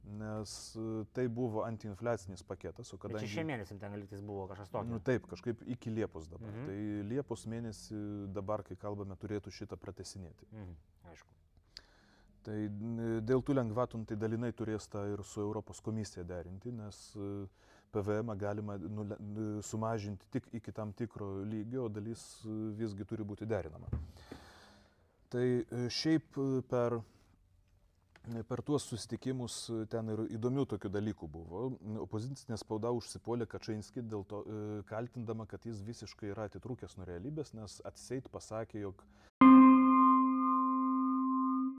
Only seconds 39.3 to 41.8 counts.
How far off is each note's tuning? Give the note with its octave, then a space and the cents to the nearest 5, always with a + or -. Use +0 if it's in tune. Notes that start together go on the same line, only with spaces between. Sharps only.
C4 +0 C6 +0 D#6 -40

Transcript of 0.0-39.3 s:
nes tai buvo antiinfliacinis paketas, o kadangi... Šį mėnesį ten liktis buvo kažkas tokio. Nu, taip, kažkaip iki Liepos dabar. Mhm. Tai Liepos mėnesį dabar, kai kalbame, turėtų šitą pratesinėti. Mhm, aišku. Tai dėl tų lengvatų nu, tai dalinai turės tą ir su Europos komisija derinti, nes e, PVM galima nu, sumažinti tik iki tam tikro lygio, o dalis e, visgi turi būti derinama. Tai e, šiaip per, per tuos susitikimus ten ir įdomių tokių dalykų buvo. Opozicinė spauda užsipolė Kačainskį dėl to, kaltindama, kad jis visiškai yra atitrūkęs nuo realybės, nes atseit pasakė, jog